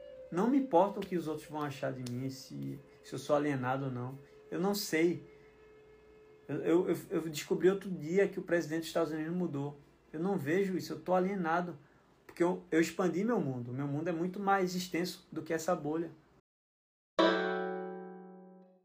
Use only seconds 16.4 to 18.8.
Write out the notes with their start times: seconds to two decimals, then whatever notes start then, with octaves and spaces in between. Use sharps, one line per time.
17.19 F#3 E4 F#4 G4 A4